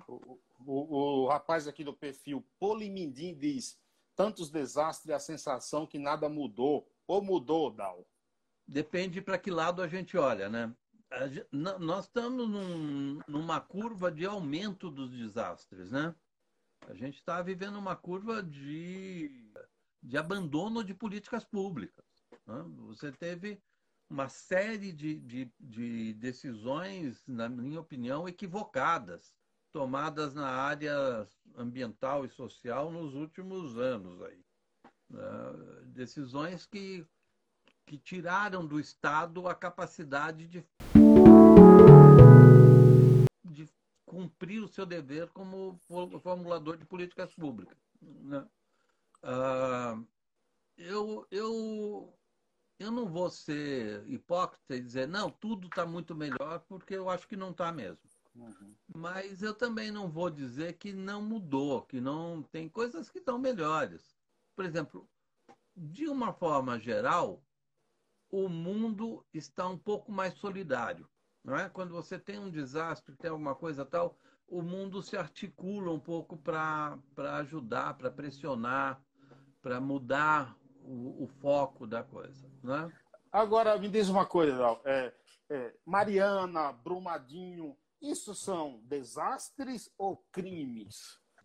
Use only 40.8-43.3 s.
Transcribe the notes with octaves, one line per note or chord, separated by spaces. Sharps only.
A3 D4
F#4
A3 E4
F#3 G#4
A4
D3 G#4
B2 B4